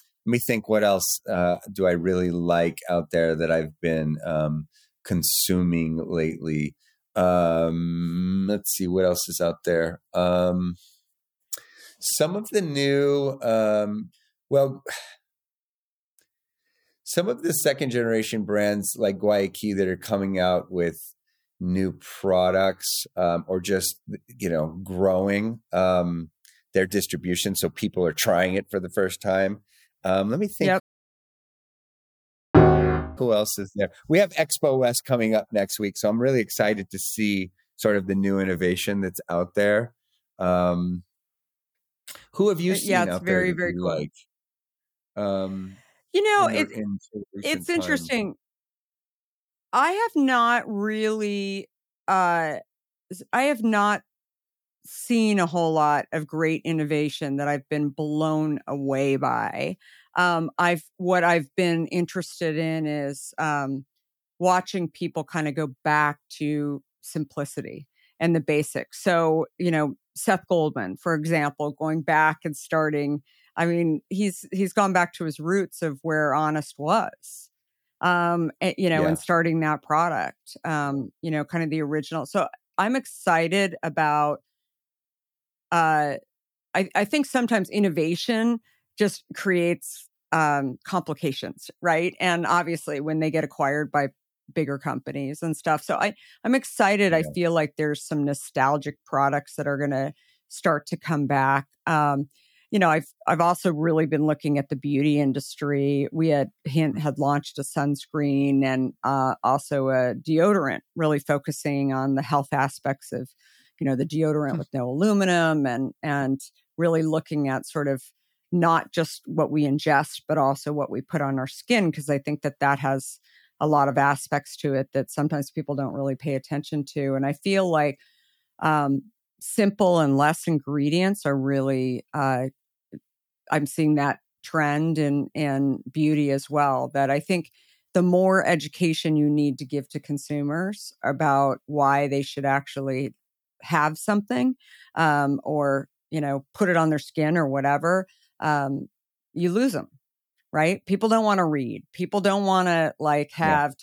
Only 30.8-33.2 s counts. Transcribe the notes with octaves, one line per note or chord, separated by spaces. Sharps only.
G#1 D#2 F#4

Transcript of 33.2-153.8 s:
who else is there. We have Expo West coming up next week, so I'm really excited to see sort of the new innovation that's out there. Um, who have you seen? Yeah, it's very very cool. Like, um, you know, it, it's time? interesting. I have not really, uh, I have not seen a whole lot of great innovation that I've been blown away by. Um, I've what I've been interested in is um, watching people kind of go back to simplicity and the basics. So, you know, Seth Goldman, for example, going back and starting, I mean, he's he's gone back to his roots of where Honest was. Um, and, you know, yeah. and starting that product. Um, you know, kind of the original. So I'm excited about uh I, I think sometimes innovation just creates um complications, right? And obviously when they get acquired by bigger companies and stuff. So I, I'm excited. Yeah. I feel like there's some nostalgic products that are going to start to come back. Um, you know, I've I've also really been looking at the beauty industry. We had had launched a sunscreen and uh, also a deodorant, really focusing on the health aspects of, you know, the deodorant hmm. with no aluminum and and really looking at sort of not just what we ingest, but also what we put on our skin, because I think that that has a lot of aspects to it that sometimes people don't really pay attention to. And I feel like um, simple and less ingredients are really, uh, I'm seeing that trend in, in beauty as well. That I think the more education you need to give to consumers about why they should actually have something um, or, you know, put it on their skin or whatever, um, you lose them right? People don't want to read. People don't want to like have yeah.